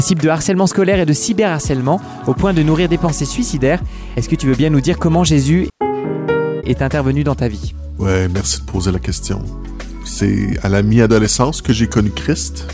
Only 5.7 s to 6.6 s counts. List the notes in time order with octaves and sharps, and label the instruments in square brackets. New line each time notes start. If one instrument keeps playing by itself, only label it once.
[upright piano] C3 [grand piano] G#4
[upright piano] D#3 G3
[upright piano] C3 [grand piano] A#4